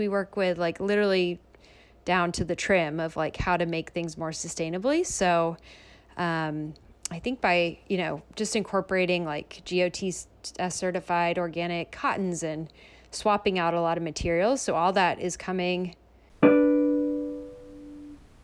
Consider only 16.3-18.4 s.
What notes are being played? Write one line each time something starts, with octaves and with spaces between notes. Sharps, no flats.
D4 B4 D5